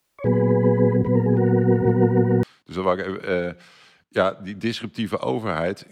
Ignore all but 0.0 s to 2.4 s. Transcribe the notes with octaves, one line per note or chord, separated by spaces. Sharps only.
C#5
A#2 F#3 B3 G#4 B4
A#2 F#3 B3 B4
A#4
G#4
F#4 A#4
A#2 F#3 B3